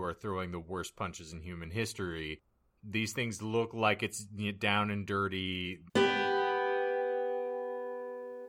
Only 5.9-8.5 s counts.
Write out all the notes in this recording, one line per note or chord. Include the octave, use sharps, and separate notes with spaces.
B3 G4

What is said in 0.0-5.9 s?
are throwing the worst punches in human history. These things look like it's down and dirty.